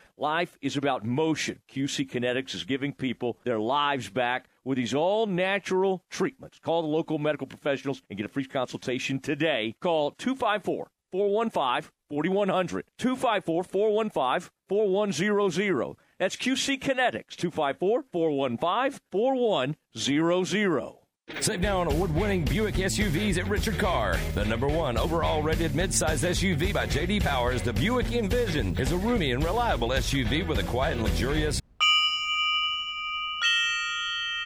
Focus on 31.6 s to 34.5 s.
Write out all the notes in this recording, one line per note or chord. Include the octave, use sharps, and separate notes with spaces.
D#6 D7 F7 F#7
F6 A#6 E7 G7